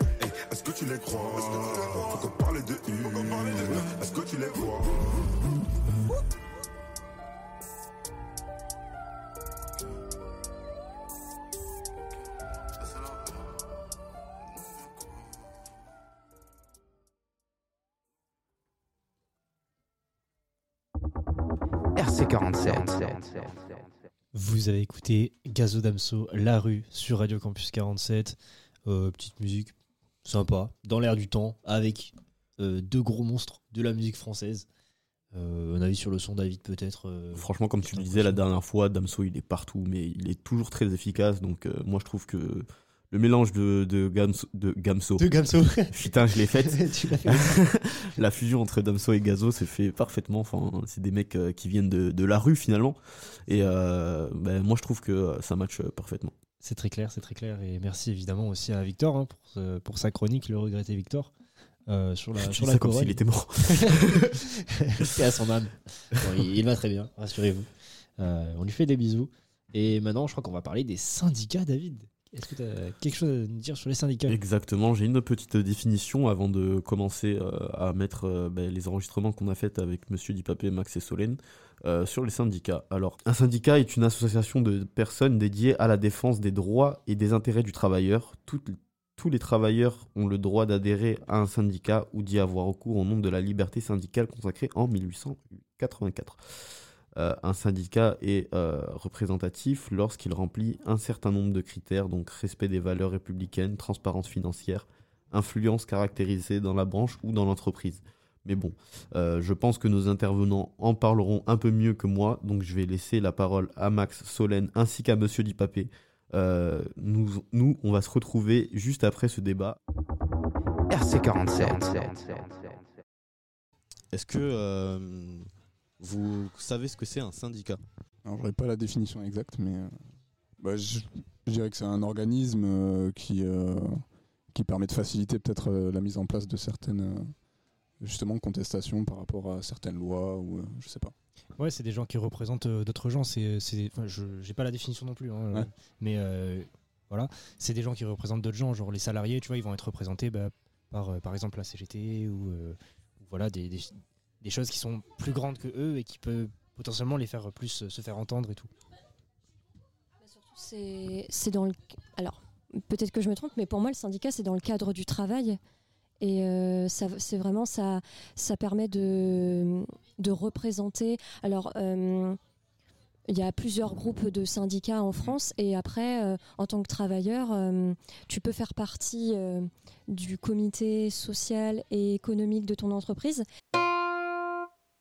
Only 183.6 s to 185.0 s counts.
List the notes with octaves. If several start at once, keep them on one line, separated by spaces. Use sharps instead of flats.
F4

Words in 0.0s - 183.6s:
hey, est-ce que tu les crois? Faut que parler de hur. Est-ce que tu les vois Vous avez écouté Gazo Damso, La Rue sur Radio Campus 47. Euh, petite musique sympa, dans l'air du temps, avec euh, deux gros monstres de la musique française. Euh, un avis sur le son, David, peut-être Franchement, comme tu le disais la dernière fois, Damso il est partout, mais il est toujours très efficace. Donc moi je trouve que le mélange de, de, Gamso, de Gamso. De Gamso. Putain, je l'ai faite. Tu l'as fait. la fusion entre Damso et Gazo c'est fait parfaitement. Enfin, c'est des mecs euh, qui viennent de, de la rue finalement. Et euh, ben, moi je trouve que euh, ça match parfaitement. C'est très clair, c'est très clair. Et merci évidemment aussi à Victor hein, pour, ce- pour sa chronique, le regretté Victor. euh, sur la, Tu sur dis la ça comme s'il était mort. C'est à son âme. Bon, il, il va très bien, rassurez-vous. Euh, on lui fait des bisous. Et maintenant, je crois qu'on va parler des syndicats, David. Est-ce que tu as quelque chose à nous dire sur les syndicats? Exactement, j'ai une petite définition avant de commencer euh, à mettre euh, ben, les enregistrements qu'on a fait avec Monsieur Dipapé, Max et Solène euh, sur les syndicats. Alors, un syndicat est une association de personnes dédiées à la défense des droits et des intérêts du travailleur. Tous les travailleurs ont le droit d'adhérer à un syndicat ou d'y avoir recours au nom de la liberté syndicale consacrée en 1884. Euh, un syndicat est euh, représentatif lorsqu'il remplit un certain nombre de critères, donc respect des valeurs républicaines, transparence financière, influence caractérisée dans la branche ou dans l'entreprise. Mais bon, euh, je pense que nos intervenants en parleront un peu mieux que moi, donc je vais laisser la parole à Max, Solène ainsi qu'à Monsieur Dipapé. Euh, nous, nous, on va se retrouver juste après ce débat. RC47. Est-ce que euh, vous savez ce que c'est un syndicat? Alors, j'aurais pas la définition exacte, mais euh, bah, je, je dirais que c'est un organisme euh, qui, euh, qui permet de faciliter peut-être euh, la mise en place de certaines euh, justement contestations par rapport à certaines lois ou euh, je sais pas. Ouais, c'est des gens qui représentent euh, d'autres gens. C'est, je j'ai pas la définition non plus, hein, Ouais. mais euh, voilà, c'est des gens qui représentent d'autres gens. Genre les salariés, tu vois, ils vont être représentés bah, par, euh, par exemple, la CGT ou, euh, ou voilà des, des, des choses qui sont plus grandes que eux et qui peuvent potentiellement les faire plus euh, se faire entendre et tout. C'est c'est dans le. Alors, peut-être que je me trompe, mais pour moi, le syndicat, c'est dans le cadre du travail. Et euh, c'est vraiment ça, permet de, de représenter. Alors, euh, il y a plusieurs groupes de syndicats en France, et après, euh, en tant que travailleur, euh, tu peux faire partie euh, du comité social et économique de ton entreprise.